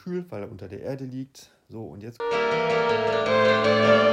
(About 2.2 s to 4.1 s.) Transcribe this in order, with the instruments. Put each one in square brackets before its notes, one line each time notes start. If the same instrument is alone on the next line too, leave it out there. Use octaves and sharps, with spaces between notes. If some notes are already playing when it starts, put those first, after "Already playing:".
Already playing: [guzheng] D4 [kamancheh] A#4
[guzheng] G3 A#3 E4 A4
E3
G3 A#3 E4 A4
A2
G3
D4
[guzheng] A2 [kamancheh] C5
[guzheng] G3 D4
[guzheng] A2 [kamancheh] D5
[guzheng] G3 A#3 F4 A4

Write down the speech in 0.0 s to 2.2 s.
kühl, weil er unter der Erde liegt. So, und jetzt